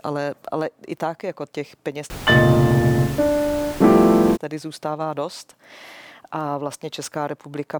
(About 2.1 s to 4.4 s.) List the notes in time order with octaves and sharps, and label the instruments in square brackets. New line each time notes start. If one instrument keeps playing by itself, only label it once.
[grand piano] F1 C#2 A#2 D#5 A6 F#7
D4
F3 G3 A3 B3 E4 G4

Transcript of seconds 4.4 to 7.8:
tady zůstává dost. A vlastně Česká republika